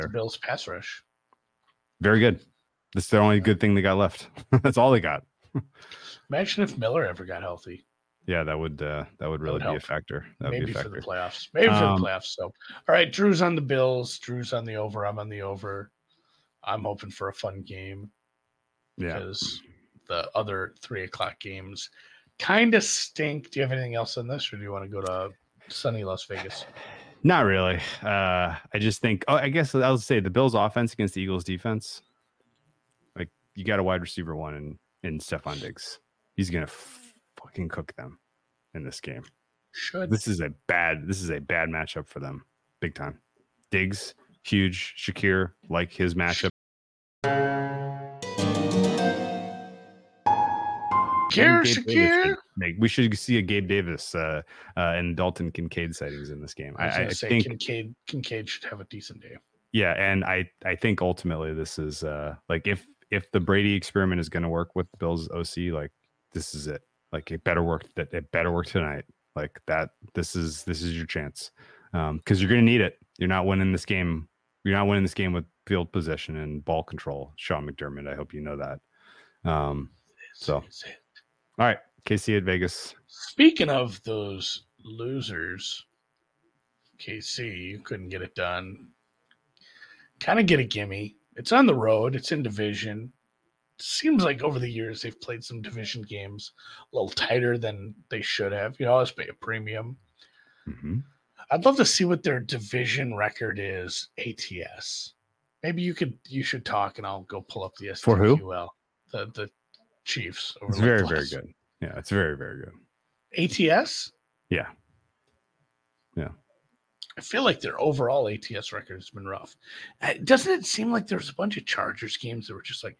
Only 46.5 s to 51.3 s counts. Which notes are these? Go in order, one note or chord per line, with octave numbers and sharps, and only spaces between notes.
C#3
B4
D#3 E3 A3 D4 D#4
A#2 D#5
F#3 A#4
B3 D#4 E4 D#5
C5 F5 F#5
G#5
C6